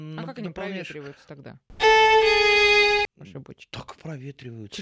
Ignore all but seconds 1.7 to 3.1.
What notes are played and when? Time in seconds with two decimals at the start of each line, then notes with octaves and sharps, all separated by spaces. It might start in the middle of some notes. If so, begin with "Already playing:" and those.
1.80 A4
2.24 G#4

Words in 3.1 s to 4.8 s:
Ваши бочки? Так проветриваются.